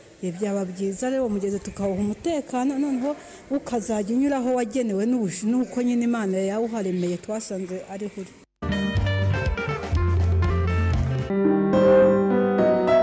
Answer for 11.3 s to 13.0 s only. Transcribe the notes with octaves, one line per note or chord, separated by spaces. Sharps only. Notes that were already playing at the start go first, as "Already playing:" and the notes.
Already playing: G3
D#3
G3 C5
G3
B3
F#3 D#5
E5